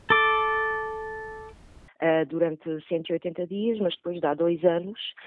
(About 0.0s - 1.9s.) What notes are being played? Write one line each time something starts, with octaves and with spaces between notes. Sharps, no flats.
A4 D6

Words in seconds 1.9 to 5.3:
durante 180 dias, mas depois dá dois anos